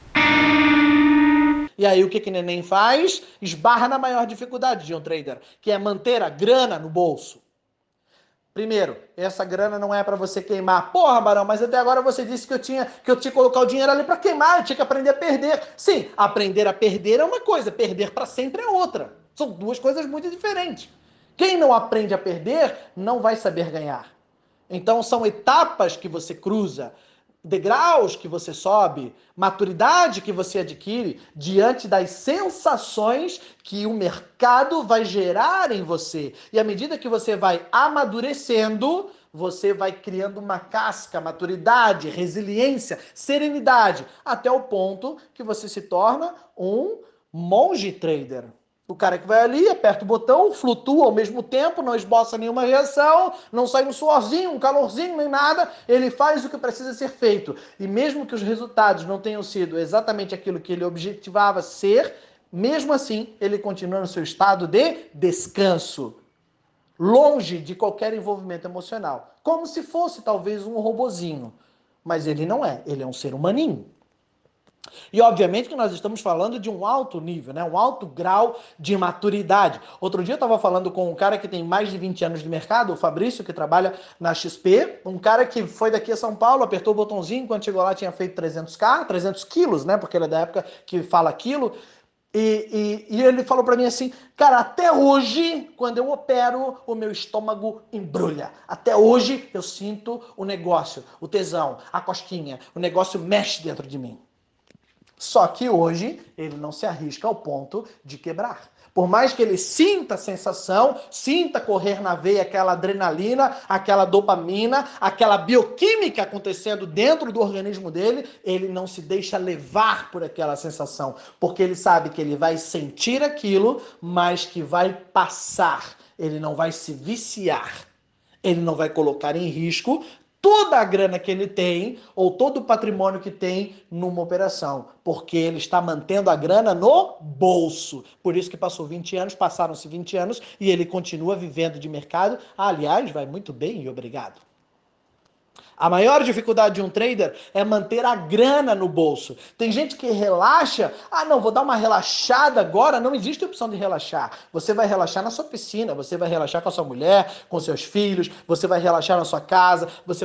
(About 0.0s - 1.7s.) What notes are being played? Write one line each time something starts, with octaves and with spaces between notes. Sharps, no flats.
D4 D#4